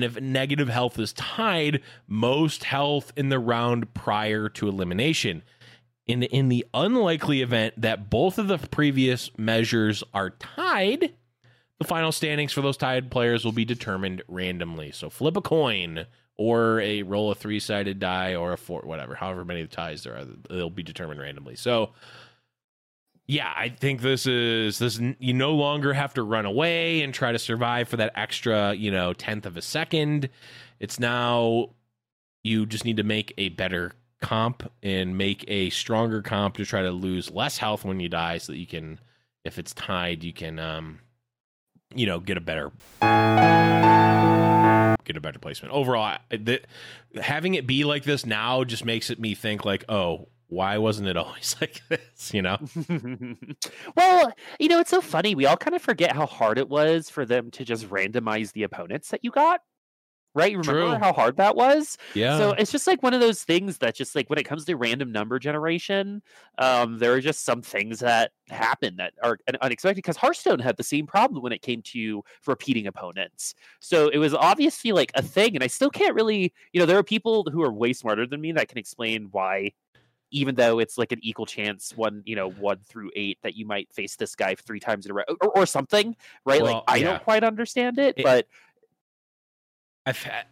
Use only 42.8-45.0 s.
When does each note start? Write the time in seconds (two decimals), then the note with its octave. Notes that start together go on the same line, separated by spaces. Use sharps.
43.02 A2 G#5
43.37 F#5
43.42 E3 G#5
43.83 A2 A5
44.23 E3
44.64 A2